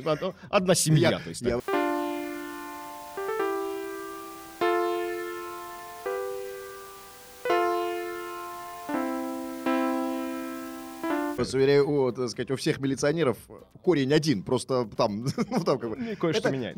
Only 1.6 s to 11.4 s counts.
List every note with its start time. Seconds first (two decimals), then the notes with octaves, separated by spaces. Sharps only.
1.68 G4
1.73 D4 F4
3.17 G4
3.28 A4
3.39 E4 G4
4.61 F4 A4
6.06 G4 B4
7.45 B4
7.50 F4 A4
8.89 D4
8.94 C4 E4
9.66 C4 E4
11.03 E4
11.10 D4 F4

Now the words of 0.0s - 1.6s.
Одна, семья, Я, то есть я такая.